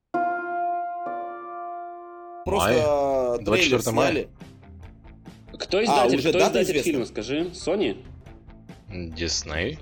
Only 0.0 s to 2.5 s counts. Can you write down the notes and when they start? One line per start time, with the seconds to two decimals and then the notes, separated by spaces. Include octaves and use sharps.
0.14 F4
1.06 D5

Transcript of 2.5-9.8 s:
просто трейлер 24 мая. сняли. Кто издатель? уже Кто издатель известна? фильма? Скажи. Sony? Дисней.